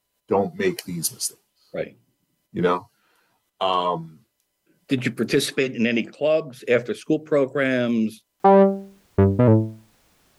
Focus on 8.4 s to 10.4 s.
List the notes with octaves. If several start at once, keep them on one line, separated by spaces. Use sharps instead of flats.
G3
G2
B2
A2